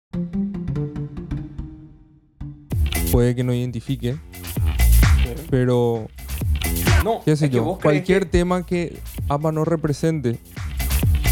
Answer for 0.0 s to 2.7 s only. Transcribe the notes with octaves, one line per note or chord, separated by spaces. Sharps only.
F3
G3
F3
C3
D3
D3
F3
D3
D#3
D#3
D3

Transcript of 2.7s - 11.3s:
puede que no identifique, pero No, qué sé yo, cualquier que- tema que APA no represente,